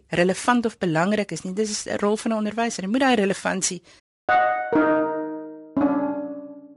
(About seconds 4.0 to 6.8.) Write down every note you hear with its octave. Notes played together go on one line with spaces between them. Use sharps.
D#5 F#5
D#4 A#4
C#4 D4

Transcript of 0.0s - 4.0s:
relevant of belangrik is nie, dis 'n rol van 'n onderwyser. Jy moet daai relevantie